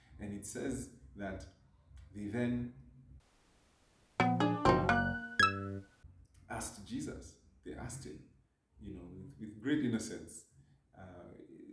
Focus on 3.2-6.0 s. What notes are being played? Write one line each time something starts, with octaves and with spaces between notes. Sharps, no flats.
A#2 F3 B3
D4 G#4
F#1 B2 F3 C4 D#4
A#3 F#6
G2 E6 G#6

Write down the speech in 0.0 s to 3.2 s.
and it says that they then